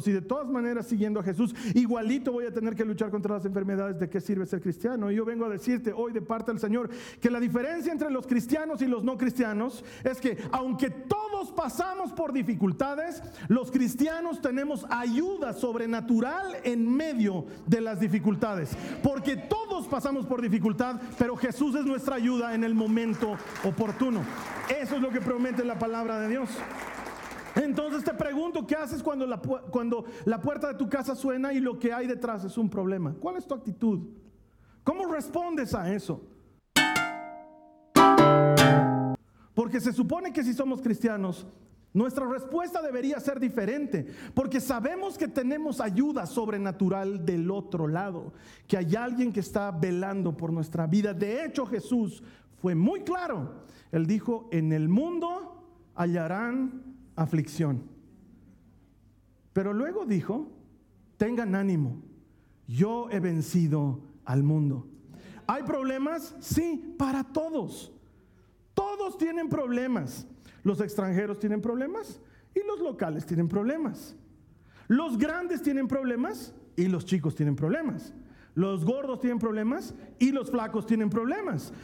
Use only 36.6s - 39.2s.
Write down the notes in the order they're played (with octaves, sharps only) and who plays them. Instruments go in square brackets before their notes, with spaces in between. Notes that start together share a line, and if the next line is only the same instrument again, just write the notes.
[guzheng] D#4 F#5 A5
F5
[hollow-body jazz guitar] C#4 E4 B5 [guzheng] G4
[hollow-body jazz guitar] D3 E4
[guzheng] C3 D#4 G#4